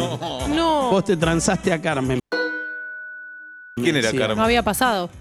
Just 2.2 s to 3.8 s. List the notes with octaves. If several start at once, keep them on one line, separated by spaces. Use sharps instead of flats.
D#4 B4 F#6